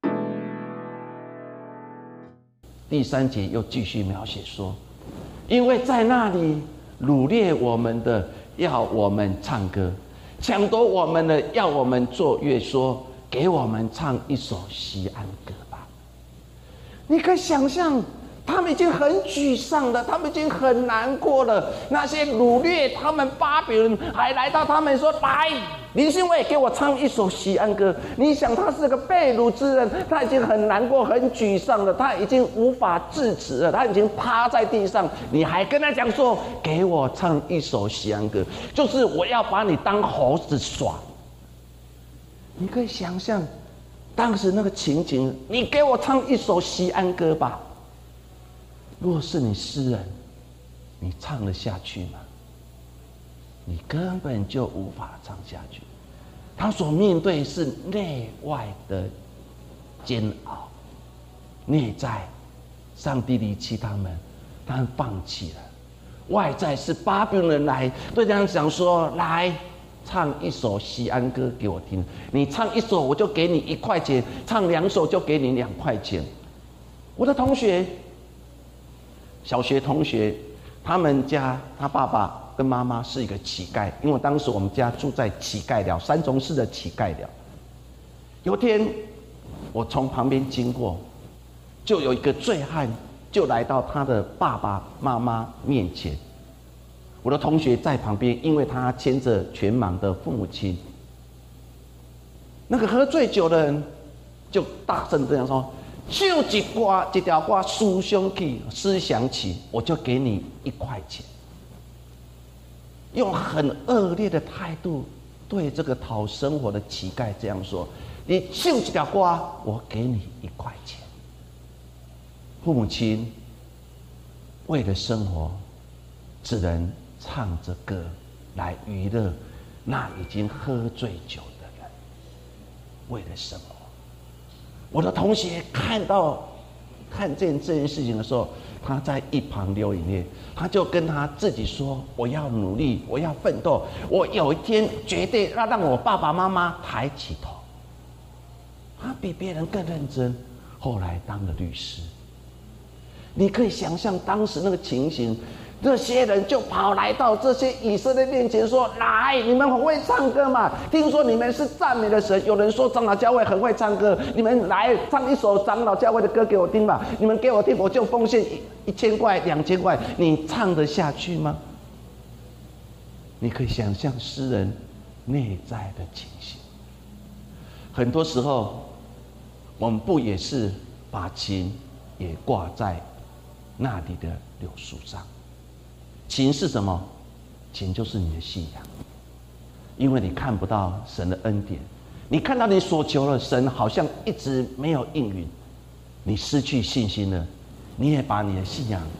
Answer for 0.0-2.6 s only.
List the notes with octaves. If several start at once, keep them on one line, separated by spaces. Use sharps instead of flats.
B2 E3 G#3 A3 D4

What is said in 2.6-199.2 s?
第三节又继续描写说，因为在那里掳掠我们的要我们唱歌，抢夺我们的要我们做乐说，给我们唱一首西安歌吧。你可以想象。他们已经很沮丧了，他们已经很难过了。那些掳掠他们巴比伦，还来到他们说：“来，林信伟，给我唱一首喜安歌。”你想，他是个被掳之人，他已经很难过、很沮丧了，他已经无法制止了，他已经趴在地上。你还跟他讲说：“给我唱一首喜安歌，就是我要把你当猴子耍。”你可以想象，当时那个情景，你给我唱一首西安歌吧。若是你诗人，你唱得下去吗？你根本就无法唱下去。他所面对是内外的煎熬，内在上帝离弃他们，他们放弃了；外在是巴比伦来对他们讲说：“来唱一首西安歌给我听，你唱一首我就给你一块钱，唱两首就给你两块钱。”我的同学。小学同学，他们家他爸爸跟妈妈是一个乞丐，因为当时我们家住在乞丐寮三重市的乞丐寮。有天我从旁边经过，就有一个醉汉就来到他的爸爸妈妈面前。我的同学在旁边，因为他牵着全盲的父母亲。那个喝醉酒的人就大声这样说。就一挂一条瓜思想起思想起，我就给你一块钱。用很恶劣的态度对这个讨生活的乞丐这样说：“你就一条瓜，我给你一块钱。”父母亲为了生活，只能唱着歌来娱乐那已经喝醉酒的人。为了生活。我的同学看到看见这件事情的时候，他在一旁流眼泪。他就跟他自己说：“我要努力，我要奋斗，我有一天绝对要让我爸爸妈妈抬起头。”他比别人更认真，后来当了律师。你可以想象当时那个情形。这些人就跑来到这些以色列面前说：“来，你们很会唱歌嘛？听说你们是赞美的神。有人说长老教会很会唱歌，你们来唱一首长老教会的歌给我听吧。你们给我听，我就奉献一一千块、两千块。你唱得下去吗？你可以想象诗人内在的情形。很多时候，我们不也是把琴也挂在那里的柳树上？”情是什么？情就是你的信仰，因为你看不到神的恩典，你看到你所求的神好像一直没有应允，你失去信心了，你也把你的信仰